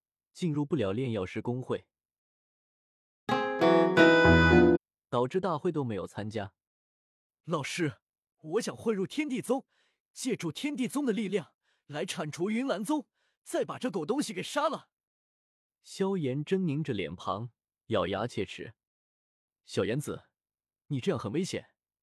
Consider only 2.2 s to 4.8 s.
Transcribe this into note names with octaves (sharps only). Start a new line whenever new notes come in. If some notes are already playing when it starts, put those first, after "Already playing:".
C4 G#4
E3 F#3
E3 D#4 B4
E2
F3 B3 D4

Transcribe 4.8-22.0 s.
导致大会都没有参加。老师，我想混入天地宗，借助天地宗的力量来铲除云岚宗，再把这狗东西给杀了。萧炎狰狞着脸庞，咬牙切齿：“小炎子，你这样很危险。”